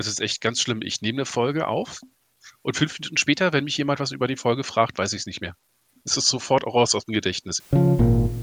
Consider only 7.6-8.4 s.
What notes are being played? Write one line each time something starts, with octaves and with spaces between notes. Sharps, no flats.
C#3 F3
G#1 A#2 A#3